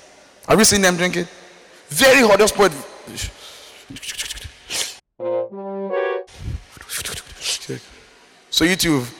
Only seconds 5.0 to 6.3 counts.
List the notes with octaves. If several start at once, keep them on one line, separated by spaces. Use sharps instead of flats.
A#2 C5
G3
F#4 G4 A#4 B4 C#5